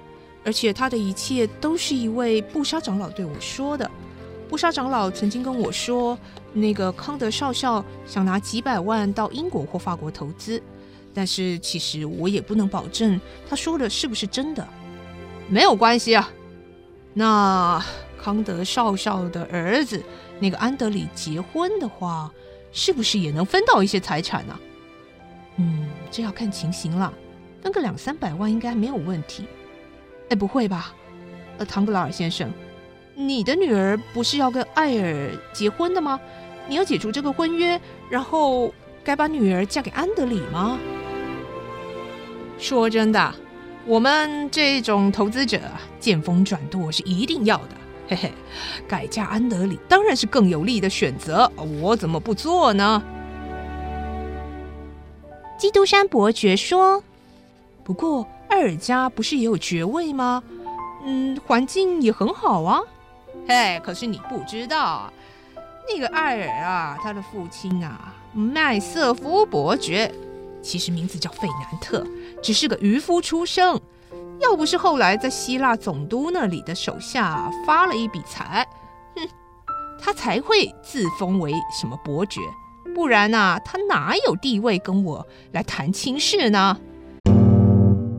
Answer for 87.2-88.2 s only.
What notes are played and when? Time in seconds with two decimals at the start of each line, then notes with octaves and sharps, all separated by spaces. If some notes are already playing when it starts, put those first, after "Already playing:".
87.26 G2 A#2